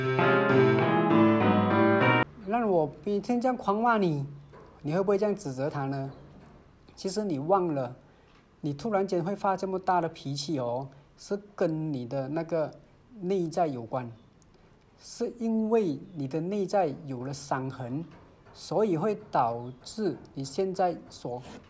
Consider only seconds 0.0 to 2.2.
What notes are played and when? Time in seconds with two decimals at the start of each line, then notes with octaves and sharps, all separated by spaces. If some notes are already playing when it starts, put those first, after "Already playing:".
Already playing: C3
0.19 F3 G#3 C#4 F4
0.49 A2 C3
0.80 A#2 E3 G#3
1.10 A2 D3
1.40 G#2 F#3 B3
1.70 A2 G3
2.00 B2 C4 D#4 F#4 A#4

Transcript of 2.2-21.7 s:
让我每天这样狂骂你，你会不会这样指责他呢？其实你忘了，你突然间会发这么大的脾气哦，是跟你的那个内在有关，是因为你的内在有了伤痕，所以会导致你现在所